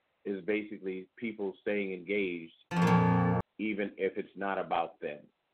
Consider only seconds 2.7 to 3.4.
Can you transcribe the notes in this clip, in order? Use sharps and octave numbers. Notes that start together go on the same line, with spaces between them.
F3
F2
A#2
F2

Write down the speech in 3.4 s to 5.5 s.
even if it's not about them.